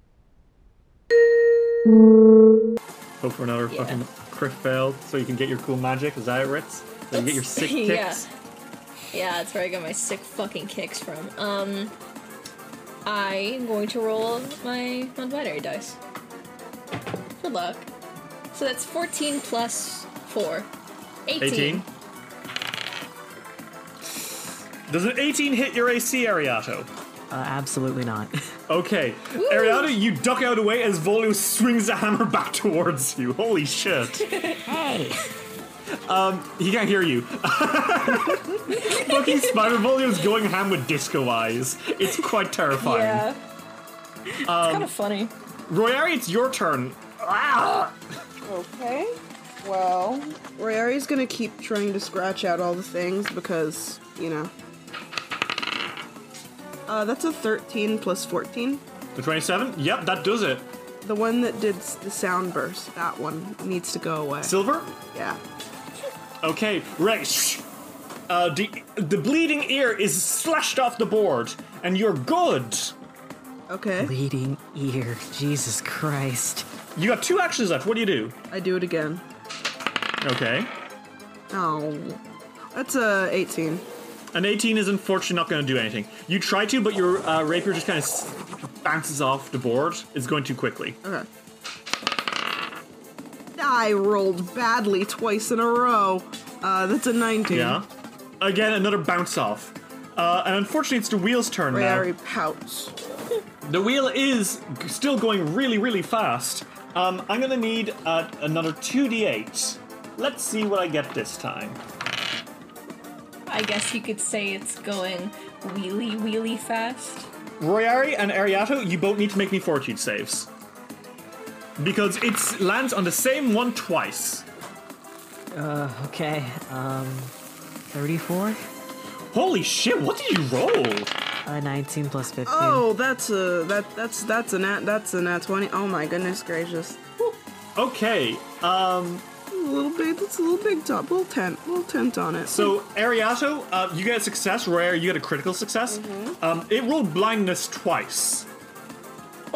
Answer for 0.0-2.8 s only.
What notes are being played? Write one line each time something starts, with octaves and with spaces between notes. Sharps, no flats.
A#4
A3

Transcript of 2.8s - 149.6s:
Hope for another Yeah. fucking crit fail so you can get your cool magic. Is that it, Ritz? So you get your sick Yeah. kicks? Yeah, that's where I got my sick fucking kicks from. Um, I'm going to roll my non-binary dice Good luck. So that's 14 plus 4. 18. 18. Does an 18 hit your AC, Ariato? Uh, absolutely not. Okay. Ariato, you duck out of the way as Volio swings the hammer back towards you. Holy shit. hey! Um, he can't hear you. Fucking Spider Volio's going ham with disco eyes. It's quite terrifying. Yeah. It's kind of funny. Royari, it's your turn. Okay. Well, Royari's gonna keep trying to scratch out all the things because, you know. Uh, that's a 13 plus 14. The 27? Yep, that does it. The one that did the sound burst, that one needs to go away. Silver? yeah. Okay, right. Uh, the, the bleeding ear is slashed off the board, and you're good. Okay. Bleeding ear. Jesus Christ. You got two actions left. What do you do? I do it again. Okay. Oh. That's a 18. An 18 is unfortunately not going to do anything. You try to, but your uh, rapier just kind of s- bounces off the board. It's going too quickly. Okay. I rolled badly twice in a row. Uh, that's a 19. Yeah. Again, another bounce off. Uh, and unfortunately, it's the wheel's turn now. Royari pouts. The wheel is still going really, really fast. Um, I'm gonna need uh, another 2d8. Let's see what I get this time. I guess you could say it's going wheelie wheelie fast. Royari and Ariato, you both need to make me fortitude saves. Because it lands on the same one twice. Uh, okay. Um, 34? Holy shit, what did you roll? Uh, 19 plus 15. Oh, that's a that that's that's a nat that's a nat 20. Oh my goodness gracious. Okay, um, A little big. That's a little big top. Little tent. Little tent on it. so Ariato, uh, you get a success. Royari, you get a critical success. Um, it rolled blindness twice.